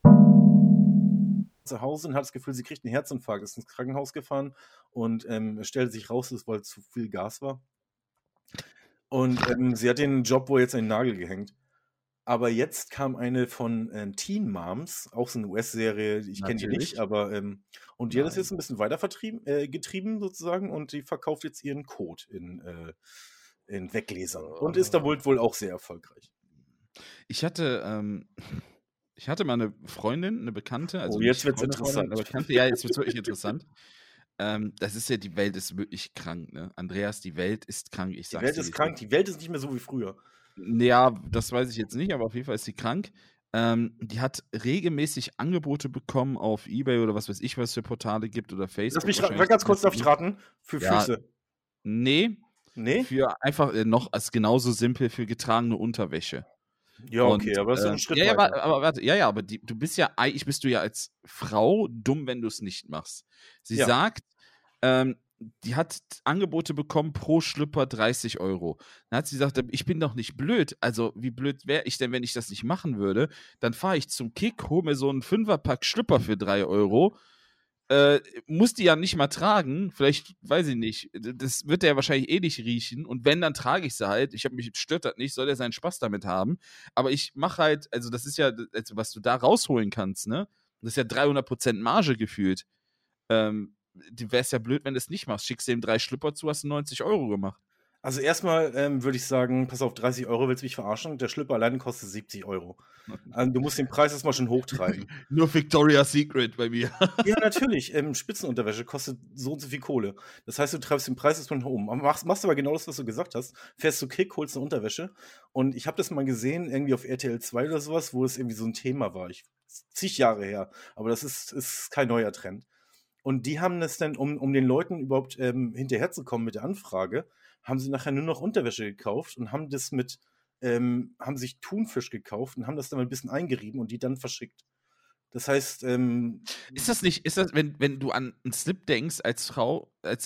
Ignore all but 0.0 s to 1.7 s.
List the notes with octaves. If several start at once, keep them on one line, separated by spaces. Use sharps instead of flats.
D#3 G3 G#3 A#3